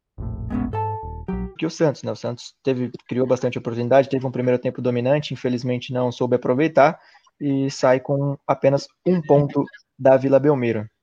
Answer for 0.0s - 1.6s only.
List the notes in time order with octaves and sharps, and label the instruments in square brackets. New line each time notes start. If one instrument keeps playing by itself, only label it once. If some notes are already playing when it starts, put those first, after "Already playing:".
[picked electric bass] F1 A#1 A2
[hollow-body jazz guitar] G#3 B3 C#4
[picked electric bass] G#2 [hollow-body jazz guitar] A4 A5
[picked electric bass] D#1
[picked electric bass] A#1 F#3 [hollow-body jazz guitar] G4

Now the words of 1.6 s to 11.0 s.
que o Santos, né? O Santos teve, criou bastante oportunidade, teve um primeiro tempo dominante, infelizmente não soube aproveitar e sai com apenas um ponto da Vila Belmiro